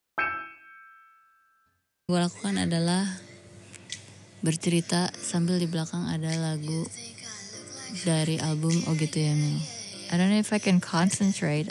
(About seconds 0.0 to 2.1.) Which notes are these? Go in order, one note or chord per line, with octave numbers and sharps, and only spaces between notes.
E6 G6 C#7 D#7 E7